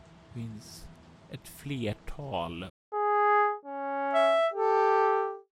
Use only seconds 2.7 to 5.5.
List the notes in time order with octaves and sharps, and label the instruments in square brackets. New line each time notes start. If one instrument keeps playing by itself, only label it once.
[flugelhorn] G#4
C#4
[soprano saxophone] E5
[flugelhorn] G4 [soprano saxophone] A4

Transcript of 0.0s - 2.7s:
Det finns ett flertal